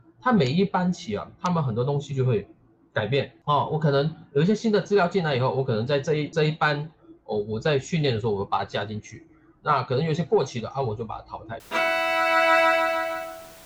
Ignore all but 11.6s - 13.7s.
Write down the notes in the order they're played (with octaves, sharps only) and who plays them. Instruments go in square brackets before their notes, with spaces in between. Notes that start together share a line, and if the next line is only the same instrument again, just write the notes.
[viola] E4 F#5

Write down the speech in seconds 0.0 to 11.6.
它每一班起啊，他们很多东西就会改变哦。我可能有一些新的资料进来以后，我可能在这一这一班。哦，我在训练的时候，我把它加进去。那可能有些过期的啊，我就把它淘汰。